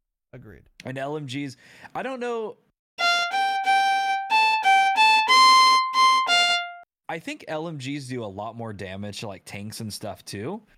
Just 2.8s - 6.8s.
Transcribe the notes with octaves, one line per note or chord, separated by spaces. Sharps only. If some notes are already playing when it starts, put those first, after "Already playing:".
F5
G5
G5
A5
G5
A5
C6
C6
F5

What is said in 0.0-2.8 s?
agreed. And LMGs, I don't know.